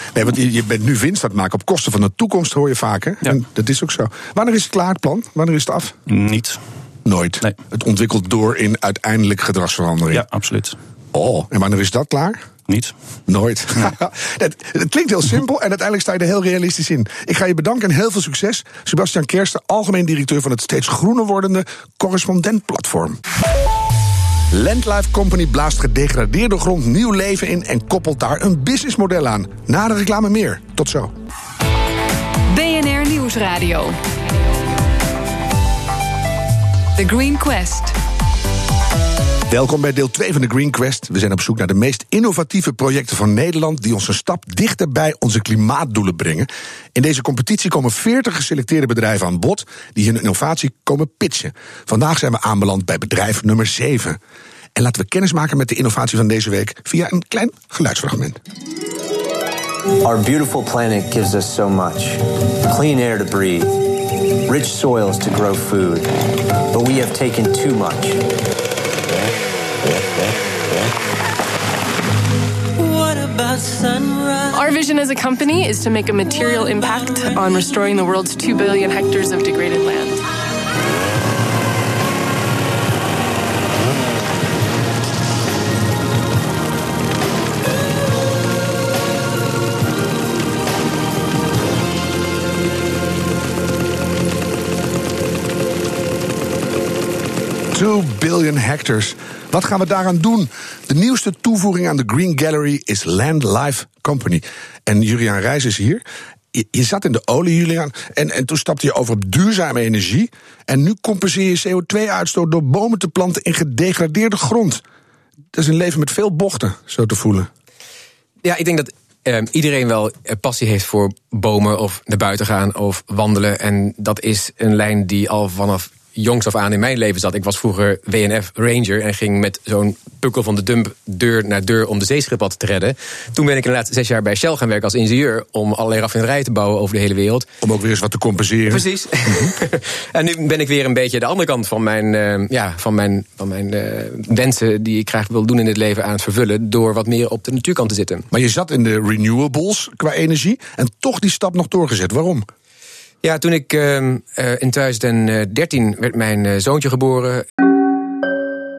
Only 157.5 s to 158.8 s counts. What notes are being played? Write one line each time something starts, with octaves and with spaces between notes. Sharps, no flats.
C#4 G4
C#5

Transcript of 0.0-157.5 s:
Nee, want je, je bent nu winst aan het maken op kosten van de toekomst, hoor je? Ja. En dat is ook zo. Wanneer is het klaar, het plan? Wanneer is het af? Niet. Nooit. Nee. Het ontwikkelt door in uiteindelijk gedragsverandering. Ja, absoluut. Oh, en wanneer is dat klaar? Niet. Nooit. Het, klinkt heel simpel en uiteindelijk sta je er heel realistisch in. Ik ga je bedanken en heel veel succes. Sebastian Kersten, algemeen directeur van het steeds groener wordende correspondentplatform. Landlife Company blaast gedegradeerde grond nieuw leven in en koppelt daar een businessmodel aan. Na de reclame meer. Tot zo. BNR Nieuwsradio. The Green Quest. Welkom bij deel 2 van de Green Quest. We zijn op zoek naar de meest innovatieve projecten van Nederland die ons een stap dichter bij onze klimaatdoelen brengen. In deze competitie komen 40 geselecteerde bedrijven aan bod die hun innovatie komen pitchen. Vandaag zijn we aanbeland bij bedrijf nummer 7. En laten we kennis maken met de innovatie van deze week via een klein geluidsfragment. Our beautiful planet gives us so much clean air to breathe, rich soils to grow food. But we have taken too much. Our vision as a company is to make a material impact on restoring the world's 2 billion hectares of degraded land. Two billion hectares. Wat gaan we daaraan doen? De nieuwste toevoeging aan de Green Gallery is Land Life Company. En Julian Reis is hier. Je, zat in de olie, Julian, en, en toen stapte je over op duurzame energie. En nu compenseer je CO2-uitstoot door bomen te planten in gedegradeerde grond. Dat is een leven met veel bochten, zo te voelen. Ja, ik denk dat uh, iedereen wel passie heeft voor bomen of naar buiten gaan of wandelen. En dat is een lijn die al vanaf jongs af aan in mijn leven zat. Ik was vroeger WNF Ranger en ging met zo'n pukkel van de dump deur naar deur om de zeeschipad te redden. Toen ben ik inderdaad zes jaar bij Shell gaan werken als ingenieur om allerlei raffinaderijen te bouwen over de hele wereld. Om ook weer eens wat te compenseren. Precies. en nu ben ik weer een beetje de andere kant van mijn, uh, ja, van mijn, van mijn uh, wensen die ik graag wil doen in het leven aan het vervullen door wat meer op de natuurkant te zitten. Maar je zat in de renewables qua energie en toch die stap nog doorgezet. Waarom? Ja, toen ik uh, in 2013 werd mijn uh, zoontje geboren.